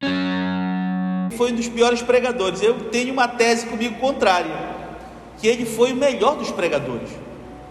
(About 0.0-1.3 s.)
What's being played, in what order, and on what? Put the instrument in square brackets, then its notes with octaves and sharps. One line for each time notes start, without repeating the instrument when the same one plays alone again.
[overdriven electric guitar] F#3 C#4